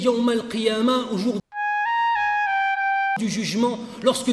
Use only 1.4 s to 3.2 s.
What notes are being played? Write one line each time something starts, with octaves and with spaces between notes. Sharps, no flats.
G#5
A#5
G#5
G5
G5